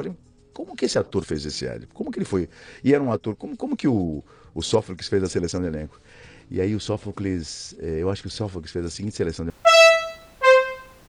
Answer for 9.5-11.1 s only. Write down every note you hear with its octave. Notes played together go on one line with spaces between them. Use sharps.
E5
C5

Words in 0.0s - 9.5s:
Falei, como que esse ator fez esse Édipo? Como que ele foi? E era um ator, como, como que o, o Sófocles fez a seleção de elenco? E aí o Sófocles, eh, eu acho que o Sófocles fez a seguinte seleção de